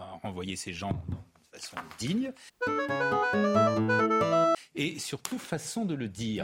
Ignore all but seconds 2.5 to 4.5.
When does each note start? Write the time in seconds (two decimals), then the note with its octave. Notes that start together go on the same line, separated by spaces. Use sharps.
2.61 B4
2.67 D4 A4
2.78 C#5
2.88 C#3 C#5
3.00 B4
3.11 B3 G#4
3.22 B4
3.33 G#3 C#5
3.44 D5
3.54 A2 E5
3.66 D5
3.76 A2
3.88 B4
3.99 A3 A4
4.10 A4
4.21 E3 D5
4.32 E5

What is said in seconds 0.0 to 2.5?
renvoyer ces gens de façon digne,